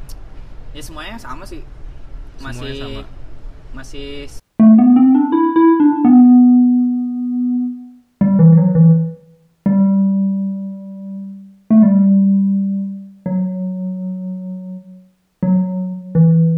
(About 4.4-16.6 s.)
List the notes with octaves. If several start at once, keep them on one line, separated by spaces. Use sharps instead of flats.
A3
B3
C4
D4
E4
E4
D4
B3
G3
E3
E3
F#3
E3
G3
A3
G3
F#3
F#3
E3